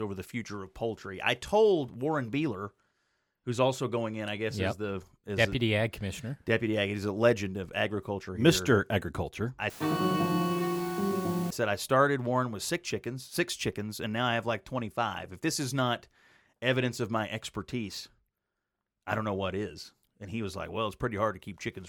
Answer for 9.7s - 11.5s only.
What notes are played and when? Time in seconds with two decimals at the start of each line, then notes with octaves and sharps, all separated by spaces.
9.80 D#3 F#4
9.91 F3
10.00 F#3
10.10 D#3
10.20 F3
10.59 F#4
10.98 G3
11.11 F#3
11.25 F3